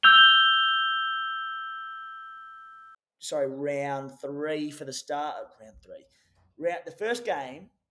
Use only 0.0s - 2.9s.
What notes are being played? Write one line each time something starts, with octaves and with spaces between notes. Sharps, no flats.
E6 G6 F7 G7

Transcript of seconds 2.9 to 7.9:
sorry, round three for the start. Of round three. Round, the first game